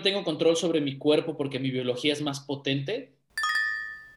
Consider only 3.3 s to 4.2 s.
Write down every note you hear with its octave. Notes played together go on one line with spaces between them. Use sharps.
A6
D#6
A#6
A6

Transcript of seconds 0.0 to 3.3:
tengo control sobre mi cuerpo porque mi biología es más potente.